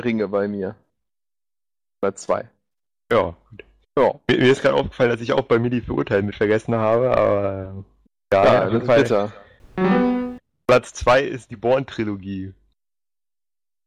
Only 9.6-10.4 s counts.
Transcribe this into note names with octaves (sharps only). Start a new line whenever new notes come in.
F#3
G3
B3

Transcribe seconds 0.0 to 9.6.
Ringe bei mir. Platz 2. ja. Ja. Mir, mir ist gerade aufgefallen, dass ich auch bei mir die Verurteilten mit vergessen habe, aber ja, Ja, das ist bitter.